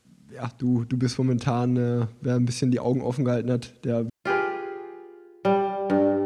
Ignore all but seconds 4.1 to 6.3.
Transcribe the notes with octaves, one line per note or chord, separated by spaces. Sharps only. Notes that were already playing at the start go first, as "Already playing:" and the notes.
F4 G4 G#4 B4
G3
G2